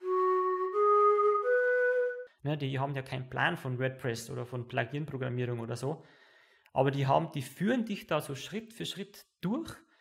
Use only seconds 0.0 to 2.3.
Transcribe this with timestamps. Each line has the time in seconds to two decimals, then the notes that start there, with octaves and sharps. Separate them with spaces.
0.02 F#4
0.72 G#4
1.43 B4